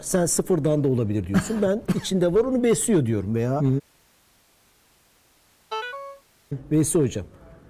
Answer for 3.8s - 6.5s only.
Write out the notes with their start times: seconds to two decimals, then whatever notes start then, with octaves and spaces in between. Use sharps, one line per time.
5.71 A4
5.82 B4
5.93 C#5